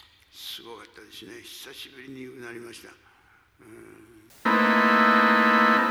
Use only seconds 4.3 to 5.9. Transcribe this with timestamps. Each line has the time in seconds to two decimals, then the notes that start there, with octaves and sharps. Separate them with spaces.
4.45 A3 A#3 C4 D#4 E4 B4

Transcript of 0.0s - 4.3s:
すごかったですね。久しぶりになりました。